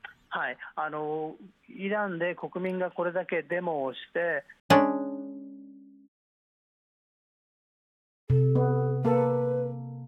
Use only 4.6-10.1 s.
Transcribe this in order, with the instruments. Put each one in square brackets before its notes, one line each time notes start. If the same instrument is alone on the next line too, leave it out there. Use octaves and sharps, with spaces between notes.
[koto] G#3 C#4 D4
[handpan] C3 [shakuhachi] A4
[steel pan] B3
[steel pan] A#3 A4 [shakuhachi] B4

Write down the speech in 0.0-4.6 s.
はい、あのイランで国民がこれだけデモをして、